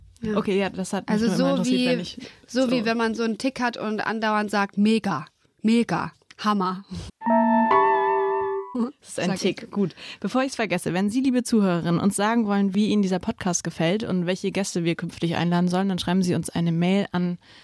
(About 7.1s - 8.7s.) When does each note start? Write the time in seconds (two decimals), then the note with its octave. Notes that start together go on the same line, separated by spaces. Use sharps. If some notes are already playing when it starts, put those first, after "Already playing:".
7.26 A#3 E5 A5 A#5
7.71 G4 B5 C#6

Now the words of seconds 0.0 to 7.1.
Ja. Okay, ja, das hat mich also so wie ich, so, so wie wenn man so einen Tick hat und andauernd sagt mega, mega. Hammer.